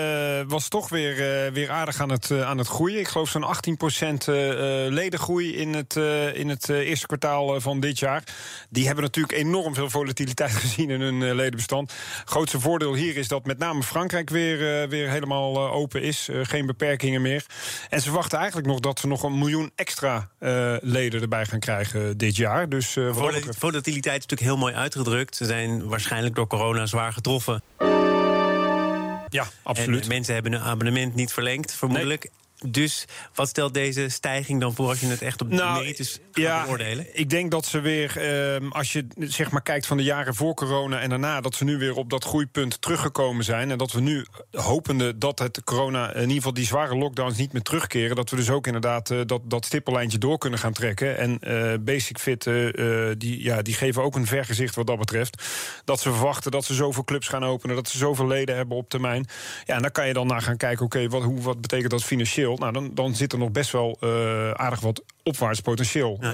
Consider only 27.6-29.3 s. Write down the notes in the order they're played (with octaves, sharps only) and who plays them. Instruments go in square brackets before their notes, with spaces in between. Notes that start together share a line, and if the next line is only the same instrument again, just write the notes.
[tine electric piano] F#3 D#5 [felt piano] C#4 F#4 G#4 [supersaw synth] D#4 A5 [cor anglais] D5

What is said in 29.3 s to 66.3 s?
Ja, absoluut. En mensen hebben een abonnement niet verlengd, vermoedelijk. Dus wat stelt deze stijging dan voor als je het echt op de nou, merites gaat ja, beoordelen? Ik denk dat ze weer, eh, als je zeg maar kijkt van de jaren voor corona en daarna, dat ze nu weer op dat groeipunt teruggekomen zijn. En dat we nu hopende dat het corona, in ieder geval die zware lockdowns niet meer terugkeren. Dat we dus ook inderdaad uh, dat, dat stippellijntje door kunnen gaan trekken. En uh, Basic Fit, die, ja, die geven ook een vergezicht wat dat betreft. Dat ze verwachten dat ze zoveel clubs gaan openen, dat ze zoveel leden hebben op termijn. Ja, en daar kan je dan naar gaan kijken, oké, okay, wat, hoe, wat betekent dat financieel? Nou, dan, dan zit er nog best wel uh, aardig wat opwaarts potentieel.